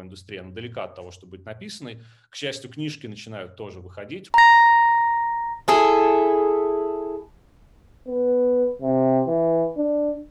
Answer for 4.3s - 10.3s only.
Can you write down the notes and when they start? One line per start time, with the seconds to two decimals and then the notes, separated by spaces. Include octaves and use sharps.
4.34 A#5 A#6
5.68 E4 G#4 A4
8.08 B3
8.82 C3
9.27 E3
9.77 D4